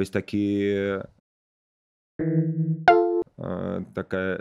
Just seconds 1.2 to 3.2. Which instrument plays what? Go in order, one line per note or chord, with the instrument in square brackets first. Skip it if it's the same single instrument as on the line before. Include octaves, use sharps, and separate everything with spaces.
[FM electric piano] D#3 E3
[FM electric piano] F4 A4 [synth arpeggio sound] F5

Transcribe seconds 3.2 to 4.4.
такая,